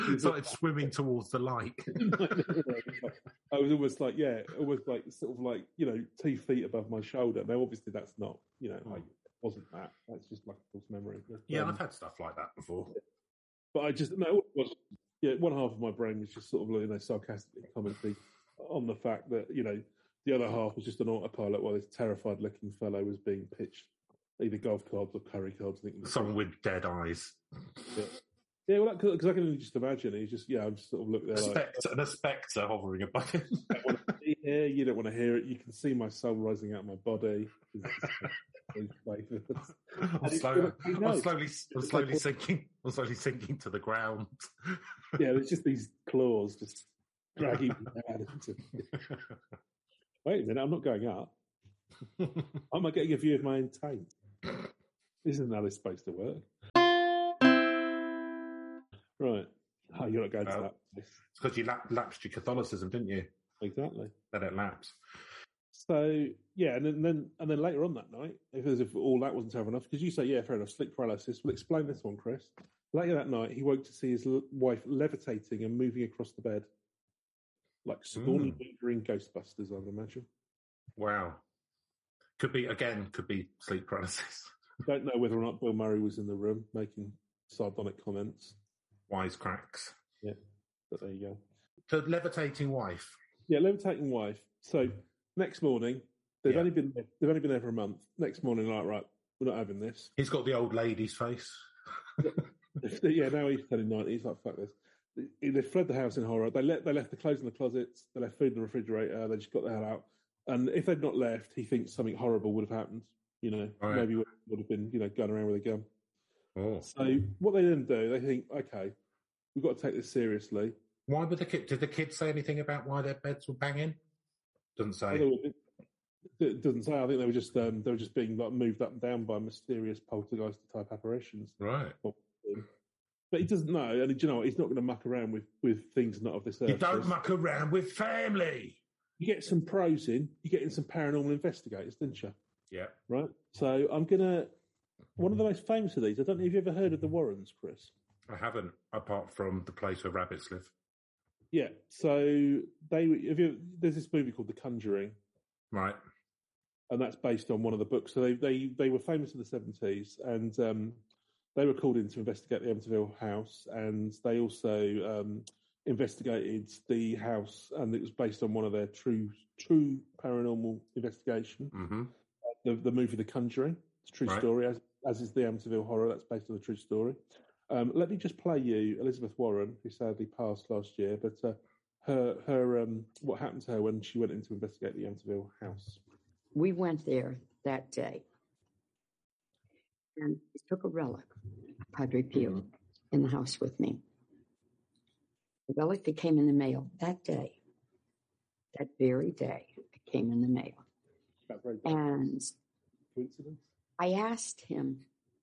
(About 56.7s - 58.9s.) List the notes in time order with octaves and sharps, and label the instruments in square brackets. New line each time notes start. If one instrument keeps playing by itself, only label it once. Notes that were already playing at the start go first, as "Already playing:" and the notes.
[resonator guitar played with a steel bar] F4
C4 E4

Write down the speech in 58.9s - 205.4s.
Right. Oh, you're not going to that place. It's because you lap, lapsed your Catholicism, didn't you? Exactly. Let it lapse. So yeah, and then, then and then later on that night, if as if all that wasn't terrible enough, because you say yeah, fair enough, sleep paralysis. We'll explain this one, Chris. Later that night, he woke to see his wife levitating and moving across the bed, like Sigourney Mm. Weaver in Ghostbusters, I would imagine. Wow. Could be again. Could be sleep paralysis. Don't know whether or not Bill Murray was in the room making sardonic comments, Wisecracks. Yeah, but there you go. So levitating wife. Yeah, levitating wife. So next morning, they've Yeah. only been they've only been there for a month. Next morning, like right, we're not having this. He's got the old lady's face. yeah, now he's turning ninety. He's like, fuck this. They, fled the house in horror. They let they left the clothes in the closets. They left food in the refrigerator. They just got the hell out. And if they'd not left, he thinks something horrible would have happened. You know, maybe would would have been you know going around with a gun. Oh. So what they then do, they think, okay, we've got to take this seriously. Why would the kid? Did the kids say anything about why their beds were banging? Doesn't say. It doesn't say. I think they were just um, they were just being like moved up and down by mysterious poltergeist type apparitions. Right. But he doesn't know, and you know what? He's not going to muck around with with things not of this earth. You don't muck around with family. You get some pros in, you get in some paranormal investigators, didn't you? Yeah. Right. So I'm gonna one of the most famous of these. I don't know if you've ever heard of the Warrens, Chris. I haven't, apart from the place where rabbits live. Yeah. So they have you, there's this movie called The Conjuring, Right. and that's based on one of the books. So they they, they were famous in the seventies, and um, they were called in to investigate the Amityville house, and they also um, investigated the house, and it was based on one of their true true paranormal investigation. hmm The the movie The Conjuring, it's a true Right. story, as as is the Amityville horror. That's based on a true story. Um, let me just play you Elizabeth Warren, who sadly passed last year, but uh, her her um, what happened to her when she went in to investigate the Amityville house. we went there that day and I took a relic, Padre Pio, in the house with me. The relic that came in the mail that day, that very day, it came in the mail. And coincidence. I asked him